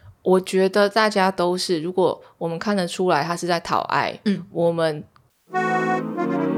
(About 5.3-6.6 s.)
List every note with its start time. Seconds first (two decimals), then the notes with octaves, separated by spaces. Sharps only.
5.54 E3 A3 C4 D#4 F#4
6.17 D#3 F#3 A#3 C#4 F4
6.28 F4
6.38 E4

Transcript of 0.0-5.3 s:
我觉得大家都是，如果我们看得出来他是在讨爱，嗯，我们